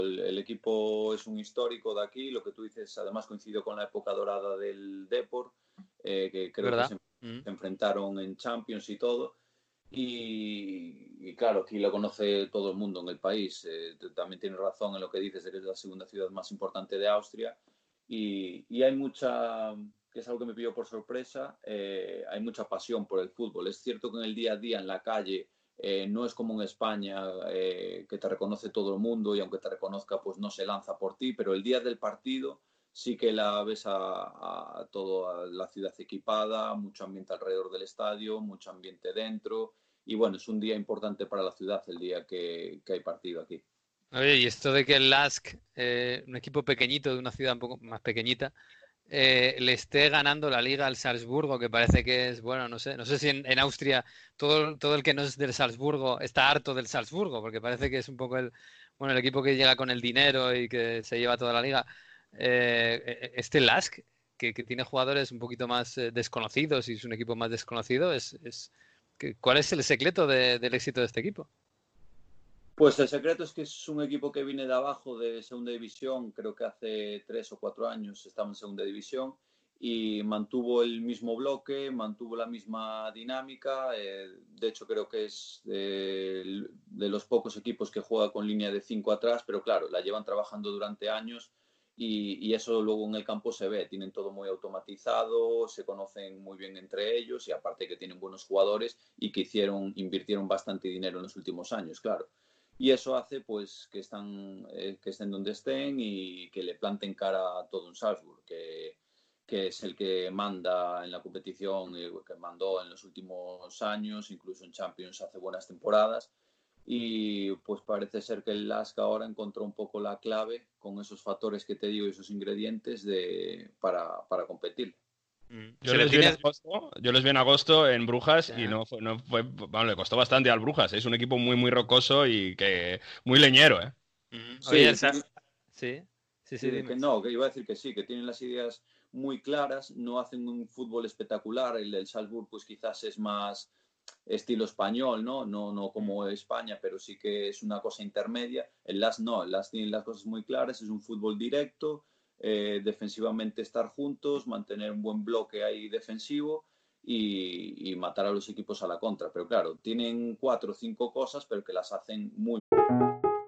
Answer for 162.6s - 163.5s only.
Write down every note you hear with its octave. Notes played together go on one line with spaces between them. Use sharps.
A4
G#4
B2
G#4
G#4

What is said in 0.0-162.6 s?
El, equipo es un histórico de aquí. Lo que tú dices, además coincidió con la época dorada del Deport, eh, que creo que mm. se, enfrentaron en Champions y todo. Y, claro, aquí lo conoce todo el mundo en el país. Eh, también tienes razón en lo que dices, eres la segunda ciudad más importante de Austria y, hay mucha, que es algo que me pilló por sorpresa, eh, hay mucha pasión por el fútbol. Es cierto que en el día a día, en la calle, eh, no es como en España, eh, que te reconoce todo el mundo y aunque te reconozca, pues no se lanza por ti, pero el día del partido sí que la ves a, toda la ciudad equipada, mucho ambiente alrededor del estadio, mucho ambiente dentro. Y bueno, es un día importante para la ciudad el día que hay partido aquí. Oye, y esto de que el LASK, eh, un equipo pequeñito de una ciudad un poco más pequeñita, eh, le esté ganando la liga al Salzburgo, que parece que es, bueno, no sé, no sé si en, Austria todo, todo el que no es del Salzburgo está harto del Salzburgo, porque parece que es un poco el, bueno, el equipo que llega con el dinero y que se lleva toda la liga. Eh, este LASK, que, que, tiene jugadores un poquito más desconocidos y es un equipo más desconocido, es, es ¿cuál es el secreto de, del éxito de este equipo? Pues el secreto es que es un equipo que viene de abajo de segunda división, creo que hace tres o cuatro años estaba en segunda división y mantuvo el mismo bloque, mantuvo la misma dinámica. Eh, de hecho, creo que es de, los pocos equipos que juega con línea de cinco atrás, pero claro, la llevan trabajando durante años y, y, eso luego en el campo se ve. Tienen todo muy automatizado, se conocen muy bien entre ellos y aparte que tienen buenos jugadores y que hicieron, invirtieron bastante dinero en los últimos años, claro y eso hace pues que están eh, que estén donde estén y que le planten cara a todo un Salzburg que, que es el que manda en la competición y que mandó en los últimos años incluso en Champions hace buenas temporadas. Y pues parece ser que el Lask ahora encontró un poco la clave con esos factores que te digo y esos ingredientes de, para, para competir Mm. Yo, les tienes... agosto, yo, les vi en agosto en Brujas yeah. y no fue, no fue bueno, le costó bastante al Brujas. ¿eh? Es un equipo muy, muy rocoso y que muy leñero, ¿eh? Mm. Sí, Oye, sí, sí, sí, sí que no, que iba a decir que sí, que tienen las ideas muy claras, no hacen un fútbol espectacular. El del Salzburg, pues quizás es más estilo español, ¿no? No, no como España, pero sí que es una cosa intermedia. El Las no, el Las tiene las cosas muy claras, es un fútbol directo eh, defensivamente estar juntos, mantener un buen bloque ahí defensivo y, y, matar a los equipos a la contra. Pero claro, tienen cuatro o cinco cosas, pero que las hacen muy,